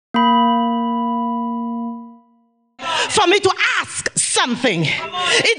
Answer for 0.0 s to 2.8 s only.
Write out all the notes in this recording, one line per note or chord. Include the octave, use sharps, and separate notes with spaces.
A#3 B5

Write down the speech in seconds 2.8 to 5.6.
for me to ask something. It